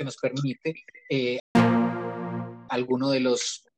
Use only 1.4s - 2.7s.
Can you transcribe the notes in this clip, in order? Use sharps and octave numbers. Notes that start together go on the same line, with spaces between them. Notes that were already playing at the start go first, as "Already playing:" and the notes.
A#2 F3 A#3